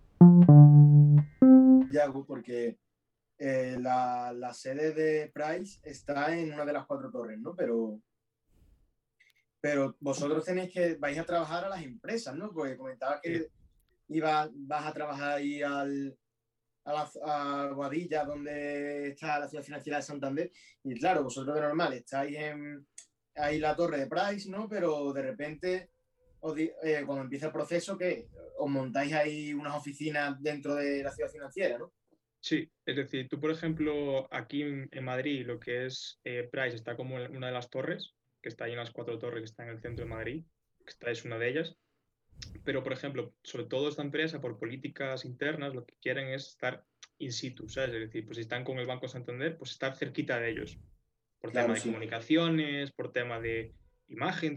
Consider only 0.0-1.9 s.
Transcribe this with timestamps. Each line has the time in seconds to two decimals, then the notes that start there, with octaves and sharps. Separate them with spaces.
0.21 F3
0.49 D3
1.42 C4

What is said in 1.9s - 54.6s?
Yago, porque eh, la, la, sede de Price está en una de las cuatro torres, ¿no? Pero pero vosotros tenéis que, vais a trabajar a las empresas, ¿no? Porque comentabas que iba, vas a trabajar ahí al, a, la, a Guadilla, donde está la ciudad financiera de Santander, y claro, vosotros de normal estáis en ahí la torre de Price, ¿no? Pero de repente, os, eh, cuando empieza el proceso, ¿qué? Os montáis ahí unas oficinas dentro de la ciudad financiera, ¿no? Sí, es decir, tú, por ejemplo, aquí en, en Madrid, lo que es eh, Price está como en una de las torres, que está ahí en las cuatro torres, que está en el centro de Madrid, que esta es una de ellas. Pero, por ejemplo, sobre todo esta empresa, por políticas internas, lo que quieren es estar in situ, ¿sabes? Es decir, pues si están imagen